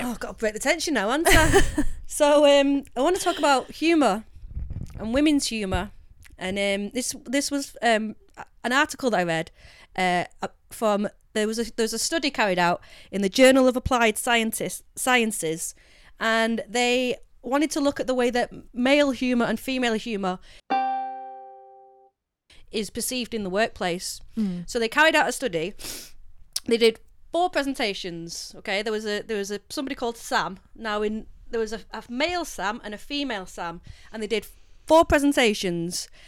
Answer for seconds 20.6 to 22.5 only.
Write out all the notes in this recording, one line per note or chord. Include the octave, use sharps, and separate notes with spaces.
C4 G4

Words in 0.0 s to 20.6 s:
Oh, I've got to break the tension now, haven't I? so um, I want to talk about humour and women's humour. And um, this this was um, an article that I read uh, from there was a there was a study carried out in the Journal of Applied Scientist, Sciences, and they wanted to look at the way that male humour and female humour